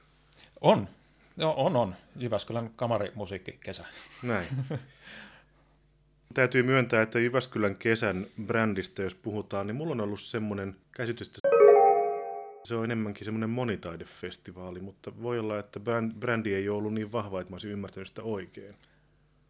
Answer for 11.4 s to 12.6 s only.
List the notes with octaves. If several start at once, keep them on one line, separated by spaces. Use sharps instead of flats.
C#5
A#4
G#4
F5
G5